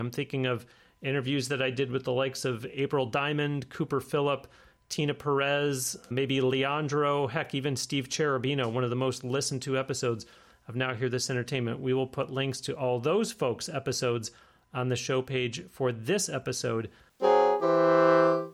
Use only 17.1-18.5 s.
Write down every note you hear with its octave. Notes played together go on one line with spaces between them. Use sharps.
F#3 C4 G#4
E3 G4 C5